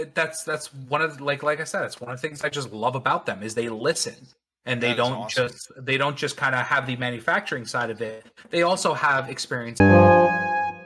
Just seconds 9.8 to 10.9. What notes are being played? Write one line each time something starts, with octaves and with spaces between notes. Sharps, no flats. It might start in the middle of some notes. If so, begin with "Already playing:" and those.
Already playing: G2 G#5
F3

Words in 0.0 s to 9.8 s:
that's that's one of like like i said it's one of the things i just love about them is they listen and they That don't awesome. just they don't just kind of have the manufacturing side of it they also have experience